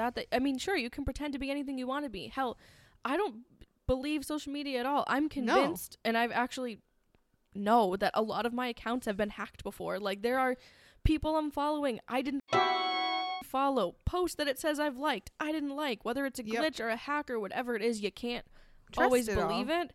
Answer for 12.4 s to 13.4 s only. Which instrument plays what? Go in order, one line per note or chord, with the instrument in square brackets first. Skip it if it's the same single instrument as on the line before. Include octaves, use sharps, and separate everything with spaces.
[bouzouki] E4 [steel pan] F#4 G4 E5 [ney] F#5 [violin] C#6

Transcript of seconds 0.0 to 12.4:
that. That I mean, sure, you can pretend to be anything you want to be. Hell, I don't believe social media at all. I'm convinced, and I've actually know that a lot of my accounts have been hacked before. Like there are people I'm following I didn't